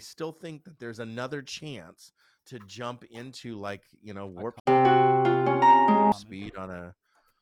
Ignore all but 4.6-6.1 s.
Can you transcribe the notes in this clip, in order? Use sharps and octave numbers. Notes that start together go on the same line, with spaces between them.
C3
F#4
F4
C#4
A#5
G#3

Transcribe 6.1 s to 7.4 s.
speed on a